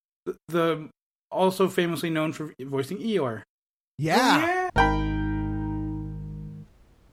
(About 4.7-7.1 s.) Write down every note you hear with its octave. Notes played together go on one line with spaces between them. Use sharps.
G#1 G#2 D#3 D#4 A#4 G5 B5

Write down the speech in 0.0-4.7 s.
the, the also famously known for voicing Eeyore. Yeah.